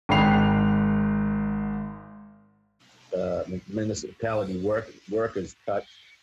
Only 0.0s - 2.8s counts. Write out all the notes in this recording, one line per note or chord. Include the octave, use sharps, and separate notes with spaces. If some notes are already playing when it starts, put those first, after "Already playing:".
G#1 G#2 G5 B5 C7 F7